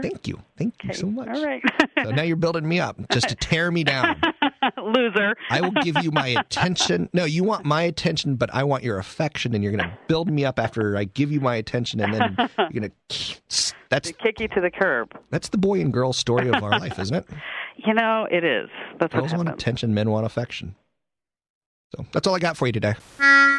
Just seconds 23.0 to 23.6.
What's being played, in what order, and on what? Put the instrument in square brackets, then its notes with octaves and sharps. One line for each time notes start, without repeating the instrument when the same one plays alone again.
[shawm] C#4